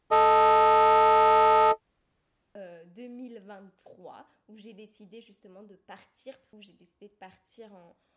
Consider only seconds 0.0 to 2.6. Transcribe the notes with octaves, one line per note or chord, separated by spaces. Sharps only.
A4 D#5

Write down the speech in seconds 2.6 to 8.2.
2023 où j'ai décidé justement de partir, j'ai décidé de partir en,